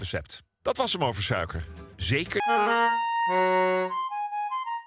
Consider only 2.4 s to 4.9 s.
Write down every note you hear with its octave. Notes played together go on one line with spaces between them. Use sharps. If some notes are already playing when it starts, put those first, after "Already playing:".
Already playing: G#5
A#3
G#3
A#3 A#5
F#3
A#5
C6
G#5
G#5
C6
A#5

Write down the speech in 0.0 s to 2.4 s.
recept. Dat was hem over suiker. Zeker